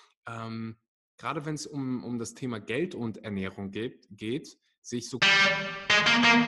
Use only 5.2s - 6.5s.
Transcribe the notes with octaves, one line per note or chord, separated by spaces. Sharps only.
G3
G#3
A#3
A#3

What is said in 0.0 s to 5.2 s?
Ähm, gerade wenn es um, um das Thema Geld und Ernährung geht, geht sehe ich so